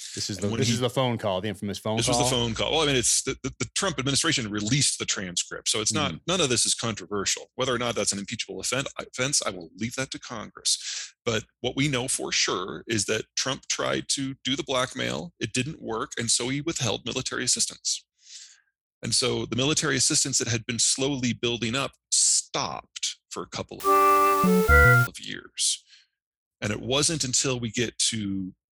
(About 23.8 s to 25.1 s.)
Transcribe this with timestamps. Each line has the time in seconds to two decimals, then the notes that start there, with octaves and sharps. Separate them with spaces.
23.84 D4 G4 D6
24.44 F#3 A4
24.69 D2 B4 F5
24.85 B2